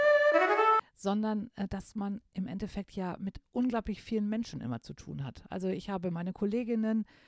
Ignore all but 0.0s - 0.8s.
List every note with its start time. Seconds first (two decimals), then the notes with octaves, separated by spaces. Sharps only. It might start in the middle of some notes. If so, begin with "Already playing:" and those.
Already playing: D5
0.33 E4
0.40 F#4
0.48 G#4
0.56 A4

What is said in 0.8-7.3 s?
sondern äh, dass man im Endeffekt ja mit unglaublich vielen Menschen immer zu tun hat. Also ich habe meine Kolleginnen,